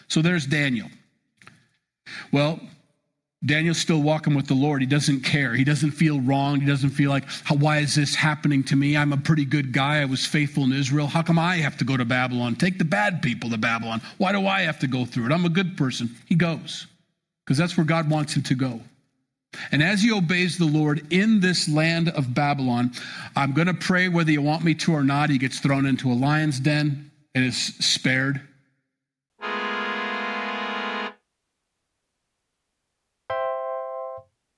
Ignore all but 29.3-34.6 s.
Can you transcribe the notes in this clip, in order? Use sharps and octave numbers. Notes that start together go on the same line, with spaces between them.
G#3 A3 B3 F4 G#4 A#4
C5 E5 G5 C6